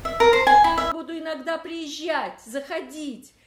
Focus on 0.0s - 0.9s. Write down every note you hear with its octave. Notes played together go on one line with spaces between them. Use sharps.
E5
A#4
C5
G#5
E4
E5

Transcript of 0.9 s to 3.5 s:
буду иногда приезжать, заходить,